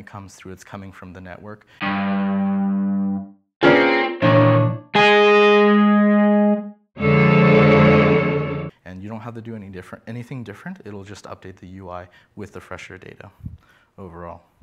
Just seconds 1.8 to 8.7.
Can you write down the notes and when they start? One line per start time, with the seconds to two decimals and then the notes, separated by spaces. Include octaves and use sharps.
1.83 G2
3.63 A#3 C4 C#4 F4 G#4 B4 D5
4.22 C#2 A#2 D#3 E3 D4 C#5
4.95 G#3 G#4
6.98 F2 D3 G#3 A4 C#5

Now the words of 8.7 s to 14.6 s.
and you don't have to do any different, anything different. It'll just update the UI with the fresher data overall.